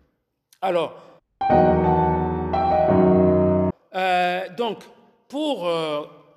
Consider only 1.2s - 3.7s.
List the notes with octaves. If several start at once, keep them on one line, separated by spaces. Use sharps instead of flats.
G5
E2 D#3 F#3 D#5 F#5
F#5 A5
E5 G5
D#5 F#5
F#2 D#3 F#3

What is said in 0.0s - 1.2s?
Alors,